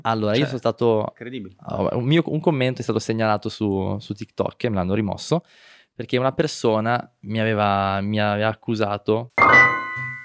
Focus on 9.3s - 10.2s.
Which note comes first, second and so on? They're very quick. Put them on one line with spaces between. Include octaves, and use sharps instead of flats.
C7 D#6 C6 F#6 B6